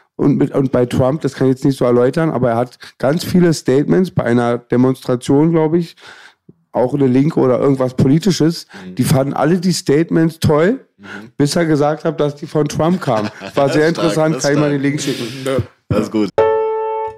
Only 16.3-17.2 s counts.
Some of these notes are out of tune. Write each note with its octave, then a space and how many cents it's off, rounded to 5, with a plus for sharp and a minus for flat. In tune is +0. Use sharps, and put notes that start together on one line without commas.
A4 +0 C#5 +0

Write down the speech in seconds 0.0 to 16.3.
und, mit, und bei Trump, das kann ich jetzt nicht so erläutern, aber er hat ganz viele Statements bei einer Demonstration, glaube ich, auch eine Linke oder irgendwas Politisches, die fanden alle die Statements toll, bis er gesagt hat, dass die von Trump kamen. Das war sehr interessant, kann ich mal den Link schicken. Das ist gut.